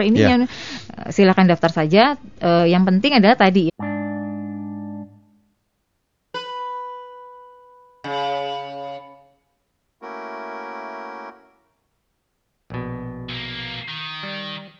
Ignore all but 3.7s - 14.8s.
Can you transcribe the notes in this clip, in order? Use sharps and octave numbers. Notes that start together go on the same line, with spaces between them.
G#2 D4
B4
C#3
A3 A#3 C#4 E4 F#4 A#4
A#1 B2
B1 A#3
D#3
G3